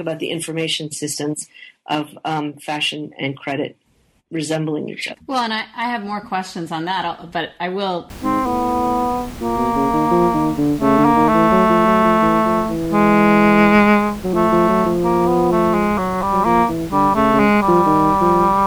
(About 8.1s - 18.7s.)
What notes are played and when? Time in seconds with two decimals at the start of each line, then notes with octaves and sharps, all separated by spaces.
8.23 G#2 C4
8.46 A2 B3
9.40 A#2 A#3
9.57 B2
9.76 C#3
9.93 D#3
10.11 F3
10.34 D#3
10.58 D3
10.81 C#3 A3
10.98 D3
11.05 A#3
11.16 D#3
11.29 A3
11.34 E3
11.52 F#3
11.70 F3
11.87 F#3
12.04 F3
12.22 E3
12.45 F3
12.69 E3
12.92 G#3
14.24 F#3
14.33 F3 A3
14.52 F3
14.69 F#3
14.86 F3
15.04 A#3
15.27 B3
15.52 A3
15.74 G#3
15.98 F#3
16.22 G3
16.33 F#3
16.45 F3 A#3
16.69 E3
16.92 D3 G3
17.15 C#3 A3
17.33 C#3
17.40 G#3
17.62 G3
17.68 F3
17.86 D#3
18.21 F3